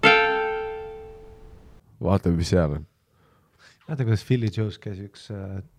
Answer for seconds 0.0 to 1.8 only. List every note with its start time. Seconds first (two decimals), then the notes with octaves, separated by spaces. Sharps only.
0.03 A4 F5 G5